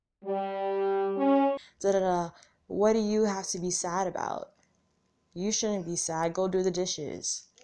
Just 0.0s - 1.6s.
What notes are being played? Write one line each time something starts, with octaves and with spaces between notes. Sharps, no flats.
G3
C#4